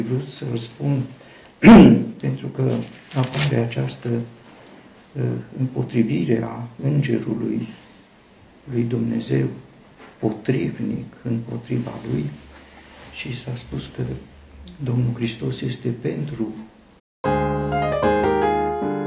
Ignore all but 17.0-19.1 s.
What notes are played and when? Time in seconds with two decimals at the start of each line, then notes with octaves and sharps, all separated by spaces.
17.24 D2 D3 G#3 G#4 C5
17.72 F5
17.82 D#5
17.92 D5
18.02 D#2 D#3 G#3 G#4 C5
18.23 G4 A#4
18.42 F4 G#4
18.81 D3 G3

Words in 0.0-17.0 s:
vrut să-l spun, pentru că apare această uh, împotrivire a îngerului lui Dumnezeu, potrivnic împotriva lui, și s-a spus că Domnul Hristos este pentru